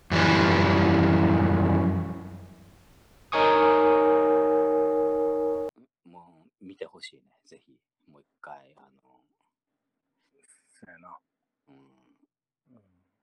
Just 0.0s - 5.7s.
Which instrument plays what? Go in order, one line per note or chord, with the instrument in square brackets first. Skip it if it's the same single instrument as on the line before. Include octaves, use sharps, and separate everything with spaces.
[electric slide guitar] F#2 E3 F3 G3
[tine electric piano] D#4 A#4 C#5 G#5 C#6 D#6